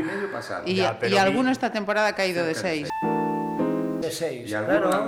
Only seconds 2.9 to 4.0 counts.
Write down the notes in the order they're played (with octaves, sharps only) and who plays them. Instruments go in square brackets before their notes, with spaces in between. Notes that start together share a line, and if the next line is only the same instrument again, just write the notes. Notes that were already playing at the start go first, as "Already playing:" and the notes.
Already playing: [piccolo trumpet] A5
[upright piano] E3 A3 D4 F#4 A#4
E3 G#3 C4 D#4